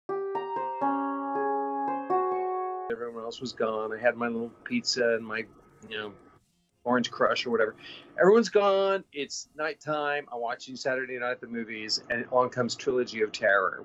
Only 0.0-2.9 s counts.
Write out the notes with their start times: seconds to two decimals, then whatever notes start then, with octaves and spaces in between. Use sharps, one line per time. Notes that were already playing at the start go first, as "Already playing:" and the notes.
0.09 G4
0.35 A#5
0.56 C5
0.81 C#4
1.35 G#4
1.88 C5
2.10 F#4
2.31 C#6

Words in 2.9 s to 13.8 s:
everyone else was gone. I had my little pizza and my, you know, Orange Crush or whatever. Everyone's gone. It's nighttime. I'm watching Saturday night at the movies, and along comes Trilogy of Terror